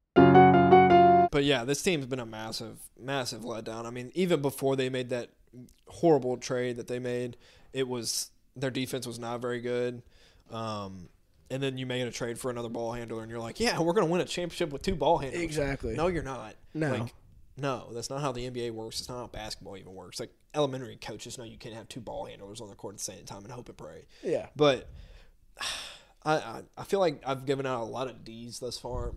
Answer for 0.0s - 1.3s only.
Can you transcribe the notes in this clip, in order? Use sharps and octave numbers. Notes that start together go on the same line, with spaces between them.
F#2 C#3 F#3 F4 F5
F#4 F#5
F4 F5
F#4 F#5
F4 F5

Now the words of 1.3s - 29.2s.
But yeah, this team's been a massive, massive letdown. I mean, even before they made that horrible trade that they made, it was their defense was not very good. Um, and then you made a trade for another ball handler, and you're like, yeah, we're going to win a championship with two ball handlers. Exactly. No, you're not. No. Like, no, that's not how the NBA works. It's not how basketball even works. Like elementary coaches know you can't have two ball handlers on the court at the same time and hope and pray. Yeah. But I, I feel like I've given out a lot of D's thus far.